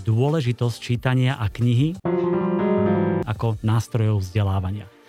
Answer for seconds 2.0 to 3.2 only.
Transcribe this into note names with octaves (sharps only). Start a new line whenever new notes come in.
F3 F#3
F3
G3
F3
F#3 G#3
G#2
F3
E3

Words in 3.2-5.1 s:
ako nástrojov vzdelávania.